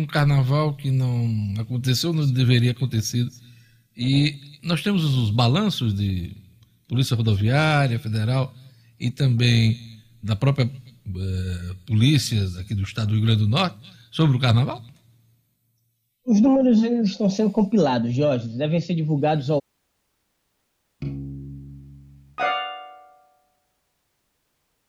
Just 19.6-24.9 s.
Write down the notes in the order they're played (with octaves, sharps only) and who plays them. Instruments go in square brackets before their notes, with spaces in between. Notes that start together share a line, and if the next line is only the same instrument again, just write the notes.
[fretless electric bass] C#2
[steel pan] D5 F5 F#5 D#6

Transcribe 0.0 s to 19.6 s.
um carnaval que não aconteceu, não deveria acontecer e nós temos os balanços de Polícia Rodoviária Federal e também da própria eh, polícia aqui do estado do Rio Grande do Norte sobre o carnaval? Os números estão sendo compilados, Jorge, devem ser divulgados ao